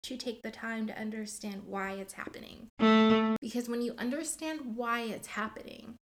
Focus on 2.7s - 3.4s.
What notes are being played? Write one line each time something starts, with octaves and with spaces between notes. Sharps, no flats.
A3